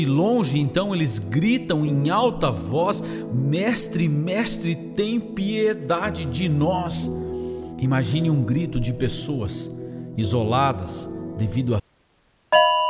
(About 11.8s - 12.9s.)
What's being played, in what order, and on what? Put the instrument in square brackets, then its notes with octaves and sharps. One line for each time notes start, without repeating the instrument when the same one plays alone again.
[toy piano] D#5 F5 [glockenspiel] B5 F7 F#7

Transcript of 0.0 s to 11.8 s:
longe então eles gritam em alta voz: Mestre, mestre, tem piedade de nós. Imagine um grito de pessoas isoladas devido à